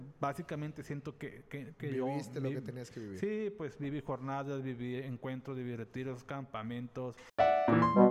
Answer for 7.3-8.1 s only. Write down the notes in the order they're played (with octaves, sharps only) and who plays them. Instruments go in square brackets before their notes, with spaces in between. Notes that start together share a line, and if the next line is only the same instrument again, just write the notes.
[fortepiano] D5 E5 F#5
A#2 E3
C6
[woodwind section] B2 G3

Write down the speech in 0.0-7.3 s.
básicamente siento que, que, que Viviste lo que tenías que vivir. Sí, pues viví jornadas, viví encuentros, viví retiros, campamentos,